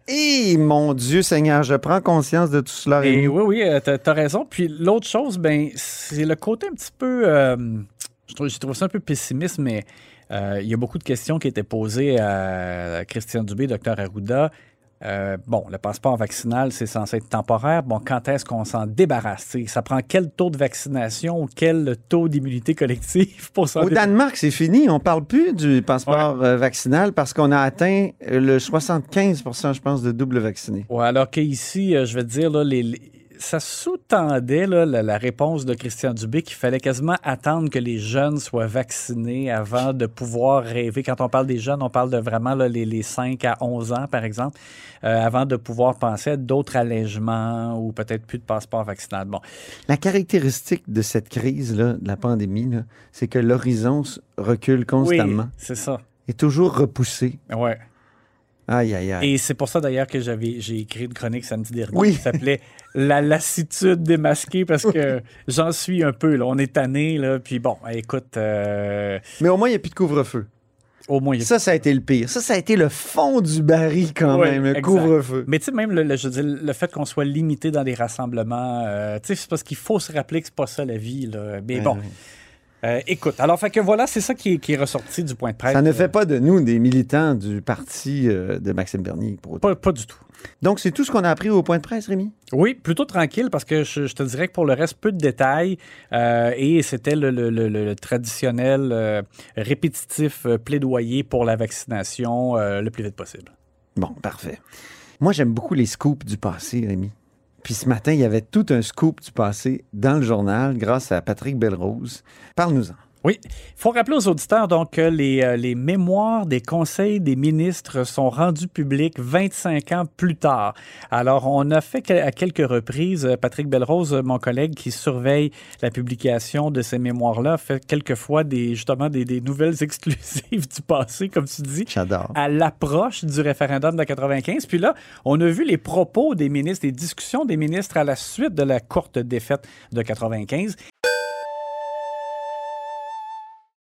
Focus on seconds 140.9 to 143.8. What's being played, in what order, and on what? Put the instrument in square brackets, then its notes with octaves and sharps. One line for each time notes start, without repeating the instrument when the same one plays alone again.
[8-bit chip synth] B4 G6 [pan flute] D5 [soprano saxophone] A5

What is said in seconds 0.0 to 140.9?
Et mon Dieu Seigneur, je prends conscience de tout cela. Et oui, oui, euh, t'as as raison. Puis l'autre chose, ben, c'est le côté un petit peu. euh, je trouve, j'ai trouvé ça un peu pessimiste, mais euh, il y a beaucoup de questions qui étaient posées à Christian Dubé, Dr Arruda. Euh, bon, le passeport vaccinal, c'est censé être temporaire. Bon, quand est-ce qu'on s'en débarrasse? T'sais, Ça prend quel taux de vaccination ou quel taux d'immunité collective pour s'en Au? Danemark, c'est fini. On parle plus du passeport euh, vaccinal parce qu'on a atteint euh, le 75% je pense, de double vacciné. Ouais, alors qu'ici, je vais te dire, là, les, les- ça sous-tendait la, la réponse de Christian Dubé qu'il fallait quasiment attendre que les jeunes soient vaccinés avant de pouvoir rêver. Quand on parle des jeunes, on parle de vraiment là, les, les 5 à 11 ans, par exemple, euh, avant de pouvoir penser à d'autres allègements ou peut-être plus de passeport vaccinal. Bon, La caractéristique de cette crise-là, de la pandémie, c'est que l'horizon recule constamment, oui, c'est ça. est toujours repoussé. Ouais. Aïe, aïe, aïe. Et c'est pour ça d'ailleurs que j'avais j'ai écrit une chronique samedi dernier Oui. qui s'appelait La lassitude démasquée parce que j'en suis un peu là. On est tanné là, puis bon, écoute, euh, Mais au moins, il n'y a plus de couvre-feu. au moins. il y a- Ça, ça a été le pire. Ça, ça a été le fond du baril quand Ouais, même, le exact. couvre-feu. Mais tu sais même le, le- je veux dire, le fait qu'on soit limité dans des rassemblements, euh, tu sais c'est parce qu'il faut se rappeler que c'est pas ça la vie là. Mais Ben bon, oui. Euh, écoute, alors fait que voilà, c'est ça qui est, qui est ressorti du point de presse. Ça ne fait pas de nous des militants du parti euh, de Maxime Bernier. Pour autant. pas, pas du tout. Donc, c'est tout ce qu'on a appris au point de presse, Rémi? Oui, plutôt tranquille parce que je, je te dirais que pour le reste, peu de détails euh, et c'était le, le- le- le traditionnel euh, répétitif euh, plaidoyer pour la vaccination euh, le plus vite possible. Bon, parfait. Moi, j'aime beaucoup les scoops du passé, Rémi. Puis ce matin, il y avait tout un scoop du passé dans le journal grâce à Patrick Belrose. Parle-nous-en. Oui, il faut rappeler aux auditeurs donc que les, euh, les mémoires des conseils des ministres sont rendus publics 25 ans plus tard. Alors, on a fait à quelques reprises, euh, Patrick Belrose, mon collègue qui surveille la publication de ces mémoires-là, fait quelquefois des, justement des, des nouvelles exclusives du passé, comme tu dis J'adore. à l'approche du référendum de 95. Puis là, on a vu les propos des ministres, les discussions des ministres à la suite de la courte défaite de 95.